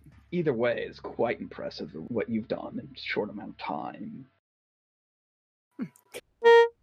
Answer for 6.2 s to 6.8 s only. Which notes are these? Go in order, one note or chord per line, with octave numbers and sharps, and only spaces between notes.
A#4